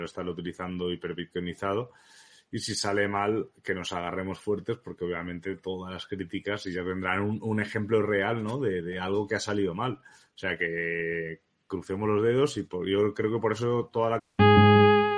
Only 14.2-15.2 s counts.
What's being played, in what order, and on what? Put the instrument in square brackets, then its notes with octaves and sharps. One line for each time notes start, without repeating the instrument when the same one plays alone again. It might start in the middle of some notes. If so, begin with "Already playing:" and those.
[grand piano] G#2 [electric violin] G#4
[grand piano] G#2
G#3